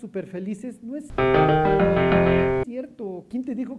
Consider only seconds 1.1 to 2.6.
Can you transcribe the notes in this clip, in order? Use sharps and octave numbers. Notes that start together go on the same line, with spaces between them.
C3
D#3
D#3
G3
F2
C3
F2
C3